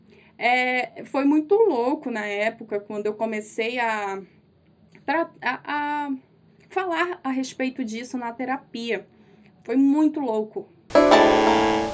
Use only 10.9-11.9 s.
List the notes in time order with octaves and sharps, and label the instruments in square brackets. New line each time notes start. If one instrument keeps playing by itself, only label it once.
[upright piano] D4 [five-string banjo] E4 [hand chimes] F#4 C5 D6
[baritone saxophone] A2 [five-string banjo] G#3 E4 A5 [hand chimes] G#4 D#5 G5
[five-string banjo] A#3 [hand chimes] G#5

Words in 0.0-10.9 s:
é, foi muito louco na época, quando eu comecei a, a, a falar a respeito disso na terapia. Foi muito louco,